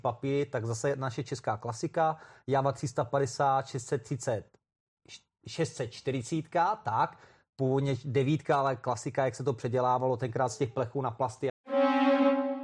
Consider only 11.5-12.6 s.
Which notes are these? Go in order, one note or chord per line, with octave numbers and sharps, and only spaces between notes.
C4 C#4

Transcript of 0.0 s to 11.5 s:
papír, tak zase naše česká klasika, Java 350, 630, 640, tak, původně devítka, ale klasika, jak se to předělávalo tenkrát z těch plechů na plasty,